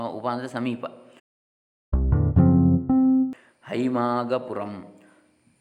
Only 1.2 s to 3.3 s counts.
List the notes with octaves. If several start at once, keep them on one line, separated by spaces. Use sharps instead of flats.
C2
E2 A2 D3
F#2 C#3 F3 C4
C4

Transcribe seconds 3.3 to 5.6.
ಹೈಮಾಗಪುರಂ.